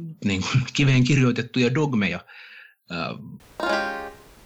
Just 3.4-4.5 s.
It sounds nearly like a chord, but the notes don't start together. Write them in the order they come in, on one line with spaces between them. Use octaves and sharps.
D#4 F4 C#4 G#3 G4